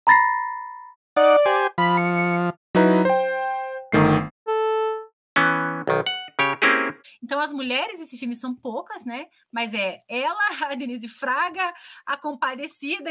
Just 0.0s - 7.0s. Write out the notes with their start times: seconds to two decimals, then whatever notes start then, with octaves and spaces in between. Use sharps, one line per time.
0.07 A#5 B5 A6 A#6 C7
1.17 D#4 D5 F#5
1.46 G4 C5 G#5
1.78 F3 B5
1.97 C#7
2.75 F#3 D#4 E4 B4 A#5
3.05 C5 G5
3.92 G1 D#3 A3 C7
4.47 A4
5.36 E3 B3 C#4
5.87 B1 D#3
6.06 F#5
6.39 C#3 G4 C#5
6.62 A#3 C4 C#4 E4 G4 G#4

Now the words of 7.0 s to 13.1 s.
Então, as mulheres desse filme são poucas, né? Mas é ela, a Denise Fraga, a Comparecida.